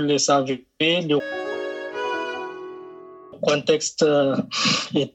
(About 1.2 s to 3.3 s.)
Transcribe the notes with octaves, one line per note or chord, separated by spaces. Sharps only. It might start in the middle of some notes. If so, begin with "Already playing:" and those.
Already playing: D#4 C#5
F#4
G#4
A#4
G#4 B4
F#4
E4
F#4